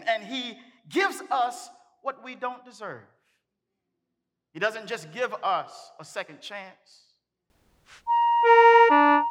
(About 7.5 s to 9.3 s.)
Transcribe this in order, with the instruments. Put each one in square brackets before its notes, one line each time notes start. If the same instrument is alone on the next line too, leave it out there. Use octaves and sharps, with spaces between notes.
[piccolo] A#5
[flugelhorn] A#4
D4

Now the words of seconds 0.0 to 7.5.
And He gives us what we don't deserve. He doesn't just give us a second chance,